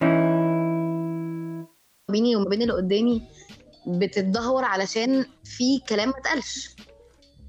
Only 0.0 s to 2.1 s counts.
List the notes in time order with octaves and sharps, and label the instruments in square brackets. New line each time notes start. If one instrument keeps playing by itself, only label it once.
[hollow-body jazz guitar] E3 C#4 D#4 E4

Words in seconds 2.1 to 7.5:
بيني وما بين اللي قدامي بتتدهور علشان في كلام ما اتقالش.